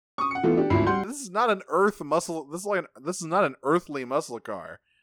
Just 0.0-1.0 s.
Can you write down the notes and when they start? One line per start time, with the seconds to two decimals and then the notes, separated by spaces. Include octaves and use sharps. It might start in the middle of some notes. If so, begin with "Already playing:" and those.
0.18 C#6 D#6
0.31 F#5 C#7
0.43 E3 A3 B3 F4 A4
0.57 D4 G4
0.70 G#1 D2 F3 E4 B5 C7
0.86 G3 F#5 C6 G6